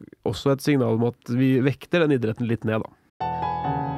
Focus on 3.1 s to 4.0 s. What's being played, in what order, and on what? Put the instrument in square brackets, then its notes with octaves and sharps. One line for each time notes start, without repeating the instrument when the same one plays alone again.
[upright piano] E1 F#5 A5
G#5 B5
D#2 C#3 F#5 A5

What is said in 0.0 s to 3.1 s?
også et signal om at vi vekter den idretten litt ned, da.